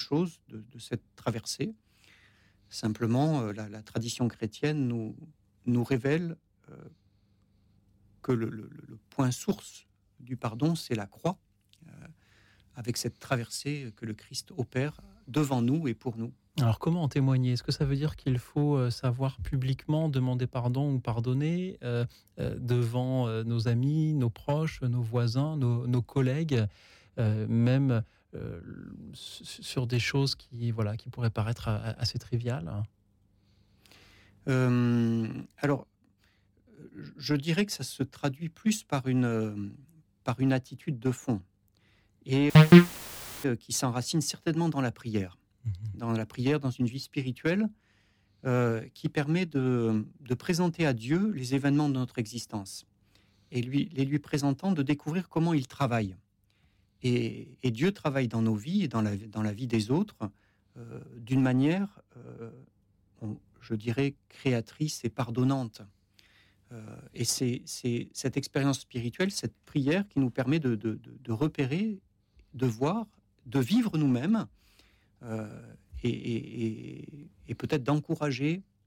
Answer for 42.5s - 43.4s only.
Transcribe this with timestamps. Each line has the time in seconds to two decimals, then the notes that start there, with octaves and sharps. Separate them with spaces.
42.55 D#3
42.72 F3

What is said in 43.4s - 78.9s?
euh, qui s'enracine certainement dans la prière. Mhm. Dans la prière, dans une vie spirituelle euh, qui permet de, présenter à Dieu les événements de notre existence et lui, les lui présentant de découvrir comment il travaille. Et, Dieu travaille dans nos vies et dans la, dans la vie des autres d'une manière, je dirais, créatrice et pardonnante. Euh, et c'est cette expérience spirituelle, cette prière qui nous permet de, repérer, de voir, de vivre nous-mêmes euh, et, peut-être d'encourager